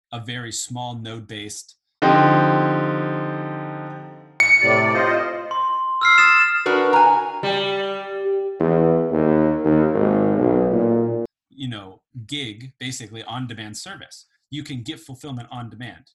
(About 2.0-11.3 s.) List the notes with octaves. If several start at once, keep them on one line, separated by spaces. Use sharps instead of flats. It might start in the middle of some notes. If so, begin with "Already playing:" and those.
D3 F3 C4 D#4 G4
C#7
A2 C3 D5
F4 C5 D#5
C6
E6 F6 C7
D#6 A6 E7
D4 F#4 A#4 B4
G#5 A#5
G3
E2
D#2
D#2
G#1
B1
A#2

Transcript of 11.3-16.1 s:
you know gig basically on demand service. You can get fulfillment on demand.